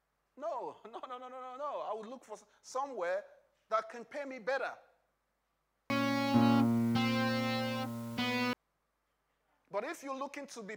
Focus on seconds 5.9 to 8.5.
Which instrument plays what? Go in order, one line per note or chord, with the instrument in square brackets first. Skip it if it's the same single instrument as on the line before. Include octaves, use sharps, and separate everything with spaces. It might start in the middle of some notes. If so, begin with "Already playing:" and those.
Already playing: [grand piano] A#2 [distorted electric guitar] C#4
[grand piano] A#2
[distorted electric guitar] C4
B3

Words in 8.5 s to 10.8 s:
But if you're looking to be